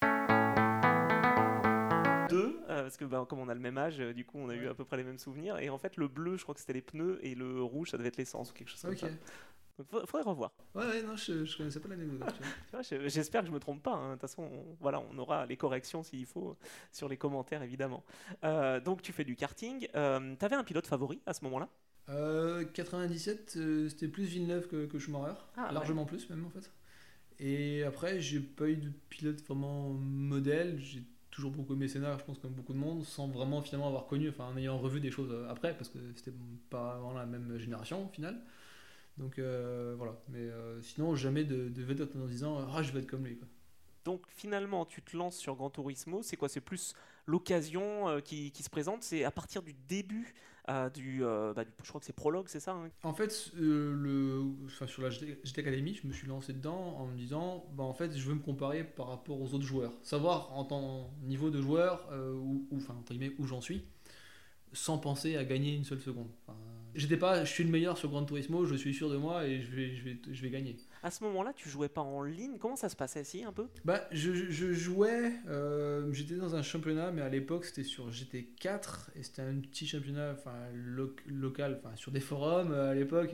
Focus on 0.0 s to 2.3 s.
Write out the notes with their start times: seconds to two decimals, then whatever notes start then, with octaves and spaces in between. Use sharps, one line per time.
0.02 A3 C#4
0.29 A2 C#4
0.57 A2 A3
0.83 E3 B3
1.10 A3
1.24 B3
1.37 A2
1.64 A2 A3
1.91 E3
2.05 C#4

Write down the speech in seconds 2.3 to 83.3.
2, euh, parce que bah, comme on a le même âge, euh, du coup on a eu à peu près les mêmes souvenirs. Et en fait, le bleu, je crois que c'était les pneus, et le rouge, ça devait être l'essence ou quelque chose comme ça. Donc fa- faudrait revoir. Ouais, ouais, non, je, je connaissais pas l'anecdote. vois, je- J'espère que je me trompe pas. hein. De toute façon, on, voilà, on aura les corrections s'il faut sur les commentaires, évidemment. Euh, donc tu fais du karting. Euh, T'avais un pilote favori à ce moment-là? Euh, 97, euh, c'était plus Villeneuve que, que Schumacher. Ah, ouais. largement plus, même en fait. Et après, j'ai pas eu de pilote vraiment modèle. J'ai toujours beaucoup aimé Senna, je pense, comme beaucoup de monde, sans vraiment finalement avoir connu, enfin en ayant revu des choses euh, après, parce que c'était pas vraiment la même génération au final. Donc euh, voilà. Mais euh, sinon, jamais de, de vedette en disant Ah, je vais être comme lui. Quoi. Donc finalement, tu te lances sur Gran Turismo. C'est quoi? C'est plus l'occasion euh, qui, qui se présente. C'est à partir du début euh, du, euh, bah, du- je crois que c'est prologue, c'est ça hein? En fait, le, enfin, sur la GT Academy, je me suis lancé dedans en me disant, bah, en fait, je veux me comparer par rapport aux autres joueurs. Savoir en tant niveau de joueur, où, où- enfin, entre guillemets, où j'en suis, sans penser à gagner une seule seconde. Enfin, J'étais pas, je suis le meilleur sur Gran Turismo, je suis sûr de moi et je vais, je vais, je vais gagner. À ce moment-là, tu jouais pas en ligne? Comment ça se passait? Si un peu? Bah, je, je jouais, euh, j'étais dans un championnat, mais à l'époque c'était sur GT4 et c'était un petit championnat enfin, lo- local, enfin, sur des forums euh, à l'époque,